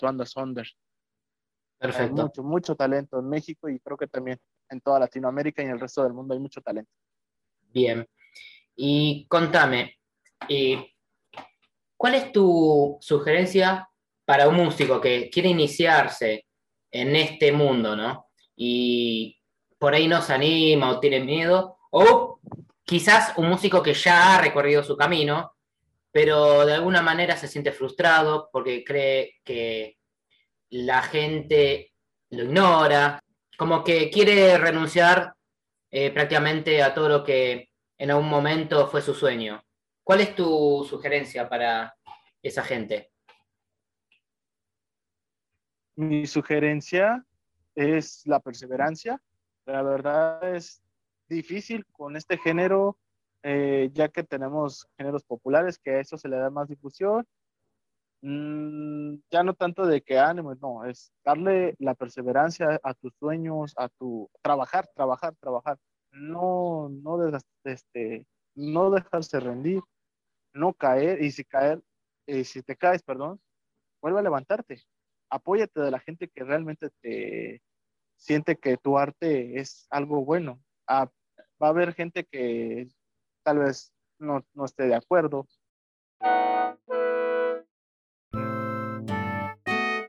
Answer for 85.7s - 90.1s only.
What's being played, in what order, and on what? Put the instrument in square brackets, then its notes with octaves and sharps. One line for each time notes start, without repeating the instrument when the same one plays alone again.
[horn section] A2 B3 D#4 F#5
A3 B3 E4 B4
[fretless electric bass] A2 C3 [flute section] C5 E6
[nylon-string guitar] G2 D3 [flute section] A4 D5
[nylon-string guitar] A3 B3 F#4 [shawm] D#5 [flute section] F#5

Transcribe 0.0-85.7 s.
bandas under. Perfecto. Hay mucho, mucho talento en México y creo que también en toda Latinoamérica y en el resto del mundo hay mucho talento. Bien. Y contame, eh, ¿cuál es tu sugerencia para un músico que quiere iniciarse en este mundo, ¿no? Y por ahí no se anima o tiene miedo, o quizás un músico que ya ha recorrido su camino, pero de alguna manera se siente frustrado porque cree que la gente lo ignora, como que quiere renunciar eh, prácticamente a todo lo que en algún momento fue su sueño. ¿Cuál es tu sugerencia para esa gente? Mi sugerencia es la perseverancia. La verdad es difícil con este género, eh, ya que tenemos géneros populares que a eso se le da más difusión. Mm, ya no tanto de que ánimo, no, es darle la perseverancia a tus sueños, a tu trabajar, trabajar, trabajar. No, no, este, no dejarse rendir, no caer, y si caer, eh, si te caes, perdón, vuelve a levantarte, apóyate de la gente que realmente te siente que tu arte es algo bueno. Ah, va a haber gente que tal vez no, no esté de acuerdo,